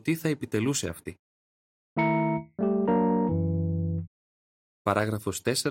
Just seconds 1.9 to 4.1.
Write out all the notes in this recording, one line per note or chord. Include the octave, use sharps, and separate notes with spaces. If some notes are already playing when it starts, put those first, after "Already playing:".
D#3 A3 E4 E5 A#5 C#7
G3 A3 G4
F#3 A#3 D4 A#4 A#5
F#2 E3